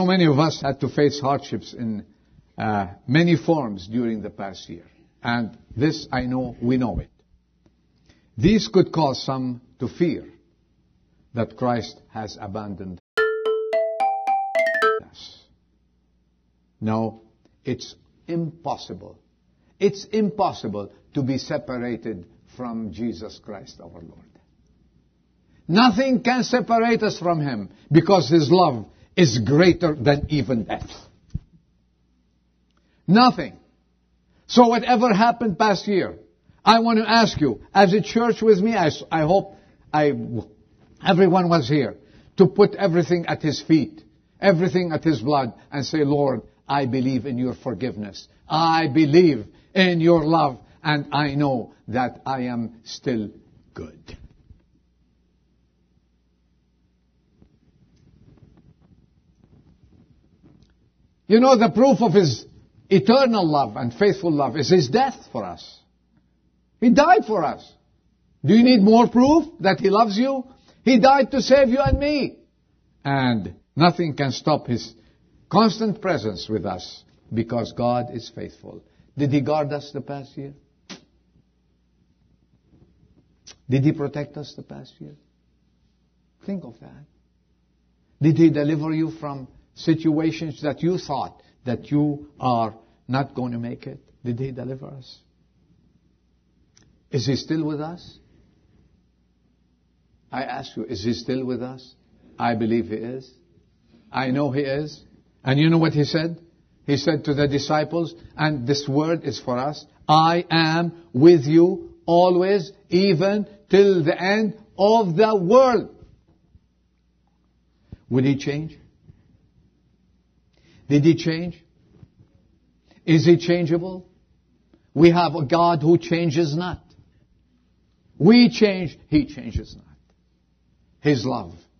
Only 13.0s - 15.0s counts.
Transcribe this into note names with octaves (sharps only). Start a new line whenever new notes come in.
A4 F6 A6
A4
E5
G5
G5
E5 C7
A#6
A6
A4 E6 G6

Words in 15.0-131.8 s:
us. No, it's impossible. It's impossible to be separated from Jesus Christ our Lord. Nothing can separate us from Him because His love is greater than even death. Nothing. So whatever happened past year, I want to ask you, as a church with me, I, I hope I, everyone was here, to put everything at His feet, everything at His blood, and say, Lord, I believe in your forgiveness. I believe in your love, and I know that I am still good. You know, the proof of His eternal love and faithful love is His death for us. He died for us. Do you need more proof that He loves you? He died to save you and me. And nothing can stop His constant presence with us because God is faithful. Did He guard us the past year? Did He protect us the past year? Think of that. Did He deliver you from situations that you thought that you are not going to make it? Did He deliver us? Is He still with us? I ask you, is He still with us? I believe He is. I know He is. And you know what He said? He said to the disciples, and this word is for us, I am with you always, even till the end of the world. Will He change? Did He change? Is He changeable? We have a God who changes not. We change, He changes not. His love